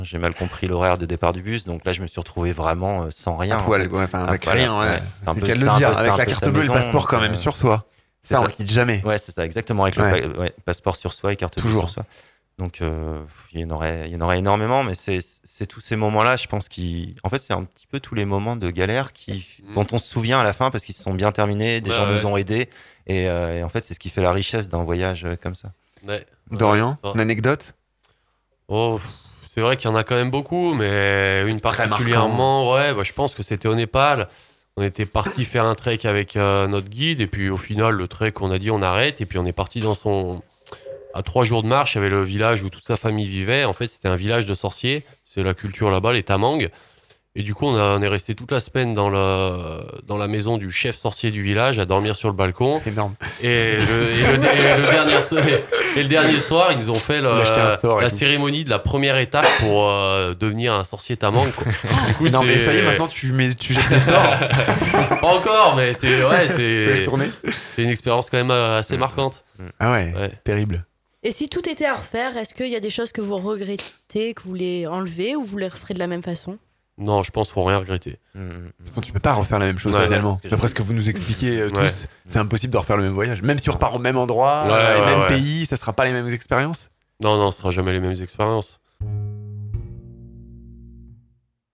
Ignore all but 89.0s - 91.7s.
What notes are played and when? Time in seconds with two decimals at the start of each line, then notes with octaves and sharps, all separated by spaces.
89.01 G#2
89.74 B1 A#2